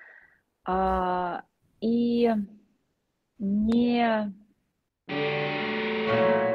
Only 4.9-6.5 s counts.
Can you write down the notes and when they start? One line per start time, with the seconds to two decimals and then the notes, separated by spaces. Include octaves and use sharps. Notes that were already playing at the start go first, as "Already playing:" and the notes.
5.10 D3 F#3 G4
5.58 A3
6.07 A#2 E4 F#4 C#5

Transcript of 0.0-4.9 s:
а, и не,